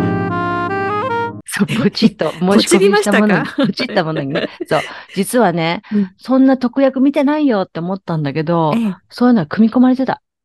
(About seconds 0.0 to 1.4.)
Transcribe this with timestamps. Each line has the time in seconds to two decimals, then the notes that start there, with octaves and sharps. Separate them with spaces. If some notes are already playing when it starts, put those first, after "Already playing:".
Already playing: A#1 G#2 F3 C4 D#4 G4
0.30 F4
0.69 G4
0.90 G#4
1.03 C5
1.09 A#4